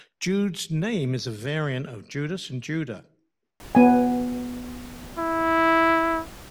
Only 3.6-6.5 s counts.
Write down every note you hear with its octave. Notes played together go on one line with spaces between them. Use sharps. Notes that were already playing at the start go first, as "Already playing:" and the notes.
B3 G#5
E4